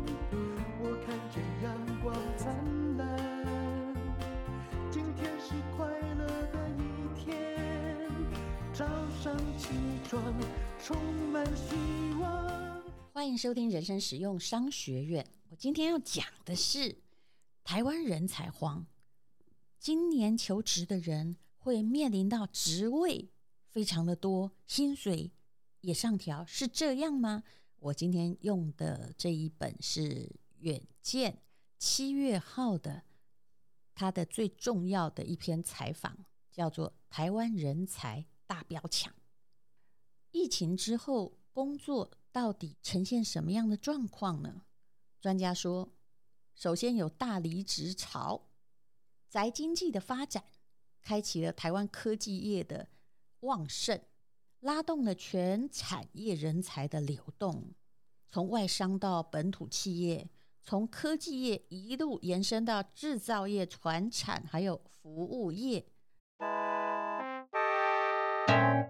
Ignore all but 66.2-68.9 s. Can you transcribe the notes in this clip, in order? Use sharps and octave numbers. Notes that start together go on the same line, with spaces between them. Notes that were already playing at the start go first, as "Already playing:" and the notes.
G#3 E4 B4 A5
C4
G4 A4 D#5 G5 A5 C#6
A#2 A3 C4 C#4 E5 G5